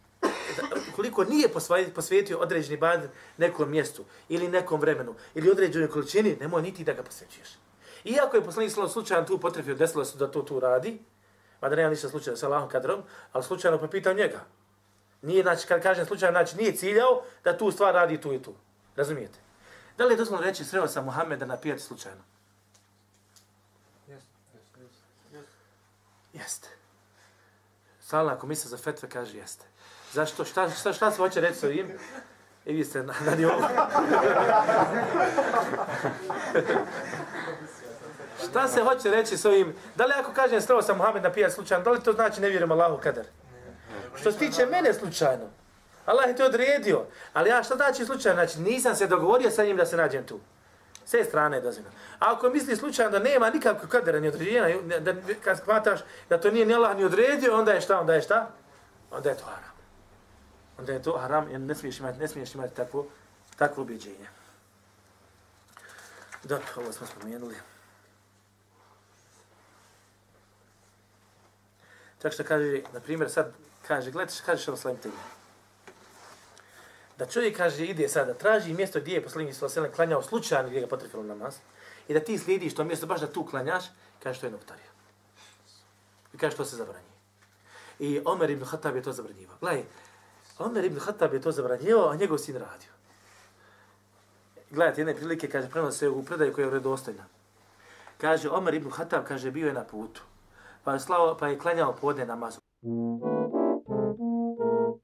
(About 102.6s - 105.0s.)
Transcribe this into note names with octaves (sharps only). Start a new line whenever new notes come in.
A#2
D#3 A3 A#3 C#4 F#4 B4
A#3 C#4 D4 E4 F4 G4
A#1 C3 G#3 A4
A#3
A#2 A3 A#3 G#4 A#4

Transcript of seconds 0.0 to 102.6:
koliko nije posvetio određeni badet nekom mjestu, ili nekom vremenu, ili određenoj količini, nemoj niti da ga posvećuješ. Iako je poslanik slao slučajan tu potrebio, desilo se da to tu radi, mada nema ništa slučajno sa Allahom kadrom, ali slučajno pa pitam njega. Nije, znači, kad kažem slučajno, znači nije ciljao da tu stvar radi tu i tu. Razumijete? Da li je dozvoljno reći sreo sam Muhammeda na pijati slučajno? Jeste. Jeste. Stalna komisija za fetve kaže jeste. Zašto? Šta, šta, šta se hoće reći s ovim? I vi ste na, na nivou. Šta se hoće reći s ovim? Da li ako kažem sreo sam Muhammed napija slučajno, da li to znači ne vjerujem Allahu kadar? Što se tiče mene slučajno, Allah je to odredio. Ali ja šta znači slučajno? Znači nisam se dogovorio sa njim da se nađem tu. Sve strane je dozvoljeno. A ako misli slučajno da nema nikakvog kadera ni određena, da, kad shvataš da to nije ni Allah ni odredio, onda je šta? Onda je šta? Onda je to haram. Onda je to haram jer ne smiješ imati, ne smiješ imati takvo, takvo objeđenje. Dobro, ovo smo spomenuli. Čak što kaže, na primjer, sad kaže, gledaj kažeš kaže što slavim tebi. Da čovjek kaže, ide sad da traži mjesto gdje je poslanik sallallahu alejhi ve klanjao slučajno gdje ga potrefilo namaz i da ti slijediš to mjesto baš da tu klanjaš, kaže što je novotarija. I kaže što se zabranjuje. I Omer ibn Khattab je to zabranjivao. Gledaj, Omer ibn Khattab je to zabranjivao, a njegov sin radio. Gledajte, jedne prilike, kaže, prenose u predaju koja je vredostojna. Kaže, Omer ibn Khattab, kaže, bio je na putu pa je, slao, pa je klanjao podne namaz.